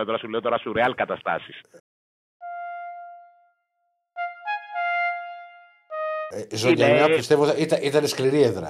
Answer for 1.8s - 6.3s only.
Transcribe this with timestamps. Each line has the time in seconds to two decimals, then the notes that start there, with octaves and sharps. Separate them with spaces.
2.43 F5
4.17 F5
4.46 G#5
4.75 F5
5.92 D#5